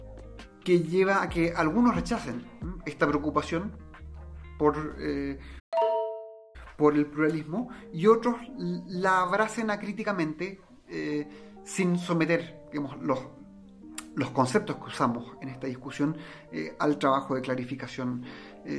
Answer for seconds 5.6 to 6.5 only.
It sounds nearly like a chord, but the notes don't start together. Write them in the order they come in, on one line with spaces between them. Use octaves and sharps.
E5 A#5 A4